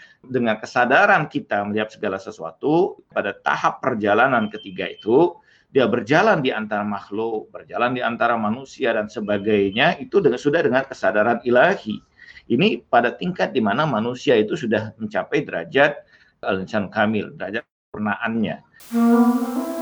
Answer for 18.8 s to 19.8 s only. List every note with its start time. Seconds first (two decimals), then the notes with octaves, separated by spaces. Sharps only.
18.91 A#3
19.12 B3
19.34 C4
19.56 E4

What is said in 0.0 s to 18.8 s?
Dengan kesadaran kita melihat segala sesuatu pada tahap perjalanan ketiga itu dia berjalan di antara makhluk, berjalan di antara manusia dan sebagainya itu dengan sudah dengan kesadaran ilahi. Ini pada tingkat di mana manusia itu sudah mencapai derajat al-insan kamil, derajat kesempurnaannya.